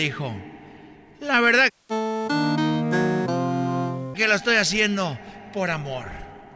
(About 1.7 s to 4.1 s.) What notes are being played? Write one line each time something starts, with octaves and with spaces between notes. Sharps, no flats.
A3
D#3 A#3 D4
D#4
F#3
C3 F3 C4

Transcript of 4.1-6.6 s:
que lo estoy haciendo por amor.